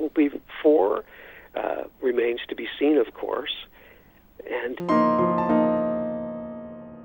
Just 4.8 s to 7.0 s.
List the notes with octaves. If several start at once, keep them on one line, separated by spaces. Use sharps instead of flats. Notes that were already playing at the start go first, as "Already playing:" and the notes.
Already playing: F3
A#3 D#4 C6
F3 C6
A5
A#3 D#4